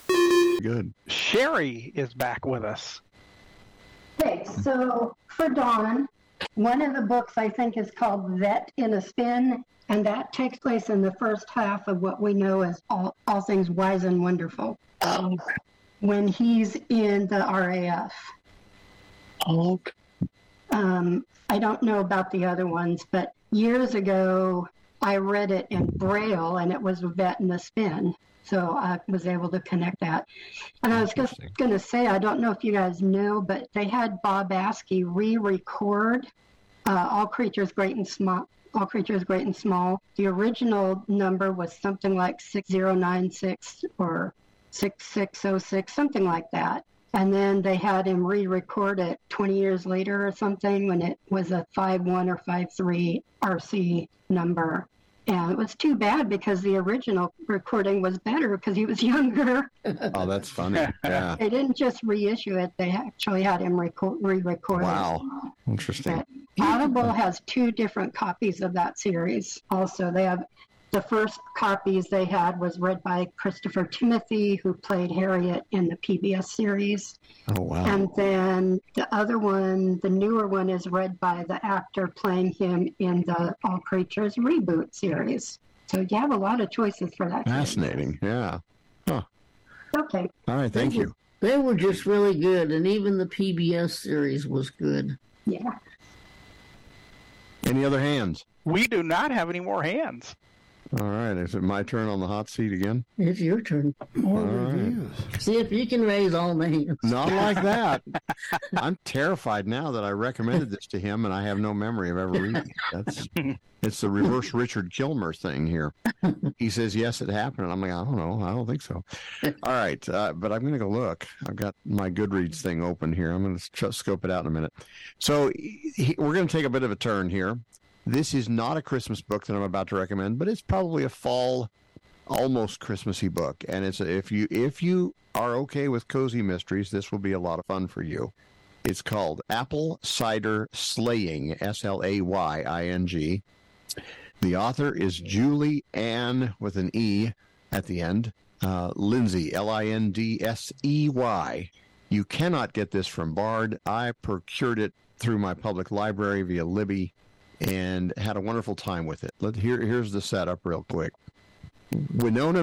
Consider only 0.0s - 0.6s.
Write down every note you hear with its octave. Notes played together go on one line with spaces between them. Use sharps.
F#4
F4
F4